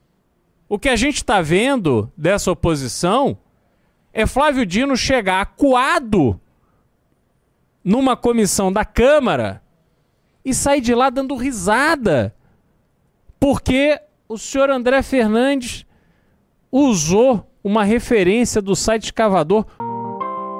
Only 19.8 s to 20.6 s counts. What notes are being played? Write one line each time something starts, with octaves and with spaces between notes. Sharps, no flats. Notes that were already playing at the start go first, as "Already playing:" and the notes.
Already playing: A#2 A#4
G3
G3
E4 C5
G3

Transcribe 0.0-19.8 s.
O que a gente está vendo dessa oposição é Flávio Dino chegar acuado numa comissão da Câmara e sair de lá dando risada. Porque o senhor André Fernandes usou uma referência do site escavador